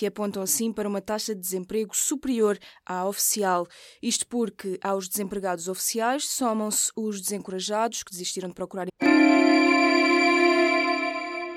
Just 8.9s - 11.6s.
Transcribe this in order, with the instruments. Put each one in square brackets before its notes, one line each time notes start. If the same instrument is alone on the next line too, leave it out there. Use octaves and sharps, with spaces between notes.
[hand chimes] C#4 D#4 [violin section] F4 E5 D7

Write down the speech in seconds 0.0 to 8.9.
apontam assim para uma taxa de desemprego superior à oficial. Isto porque aos desempregados oficiais somam-se os desencorajados que desistiram de procurar